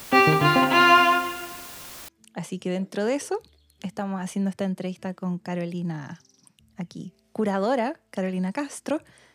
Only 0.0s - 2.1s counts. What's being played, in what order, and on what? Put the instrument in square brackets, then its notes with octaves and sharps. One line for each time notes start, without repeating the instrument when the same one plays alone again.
[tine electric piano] C4 [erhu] G4
[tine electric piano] D#3
[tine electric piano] D3 [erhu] F4
[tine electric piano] C4
[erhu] F4